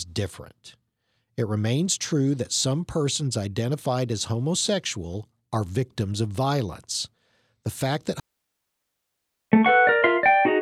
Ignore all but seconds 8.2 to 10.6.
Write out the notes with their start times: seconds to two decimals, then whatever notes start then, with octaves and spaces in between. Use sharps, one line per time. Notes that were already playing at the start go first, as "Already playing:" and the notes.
9.53 A3
9.65 A4 B4 F#5 C#6
9.87 A#4 D5
10.04 F4 A#4 E5 C6
10.23 D5 G5
10.45 D#4 F#4 G#4 D#5 A#5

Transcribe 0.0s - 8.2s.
different. It remains true that some persons identified as homosexual are victims of violence. The fact that